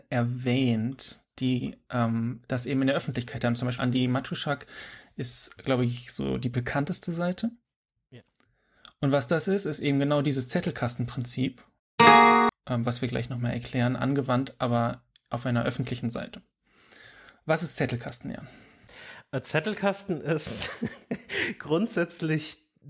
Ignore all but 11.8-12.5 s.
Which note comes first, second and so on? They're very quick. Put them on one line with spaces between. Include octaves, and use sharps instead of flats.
A#3 F#4 G#4